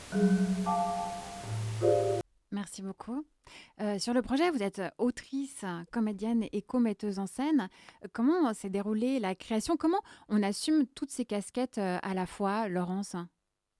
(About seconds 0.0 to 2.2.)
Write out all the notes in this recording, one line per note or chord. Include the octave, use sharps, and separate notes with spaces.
F#3 G3 G#4
F5 G5 A5 D6
A2
F4 G4 G#4 C5 D5 F5